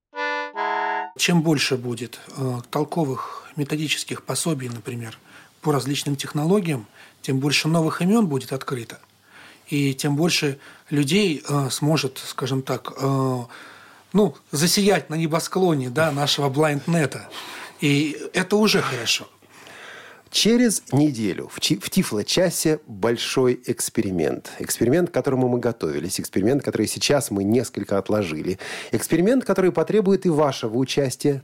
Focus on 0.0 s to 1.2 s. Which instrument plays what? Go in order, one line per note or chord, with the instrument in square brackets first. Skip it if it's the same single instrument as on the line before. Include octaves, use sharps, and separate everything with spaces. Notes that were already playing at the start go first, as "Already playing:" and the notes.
[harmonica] D4 B4
[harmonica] G#3 E4 [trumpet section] F#5 A5 A#5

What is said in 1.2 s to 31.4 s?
чем больше будет э, толковых методических пособий, например, по различным технологиям, тем больше новых имен будет открыто. И тем больше людей э, сможет, скажем так, ну, засиять на небосклоне да, нашего блайнднета. И это уже хорошо. Через неделю в, в Тифло-часе большой эксперимент. Эксперимент, к которому мы готовились. Эксперимент, который сейчас мы несколько отложили. Эксперимент, который потребует и вашего участия,